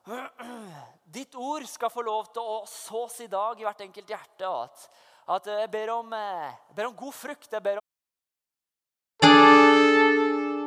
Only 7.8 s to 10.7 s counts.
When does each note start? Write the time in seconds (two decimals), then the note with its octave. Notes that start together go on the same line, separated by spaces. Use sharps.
9.22 D4 G#4 A4 D5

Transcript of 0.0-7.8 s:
ditt ord skal få lov til å sås i dag i hvert enkelt hjerte. at at jeg ber om, jeg eh, ber om, god frukt, jeg ber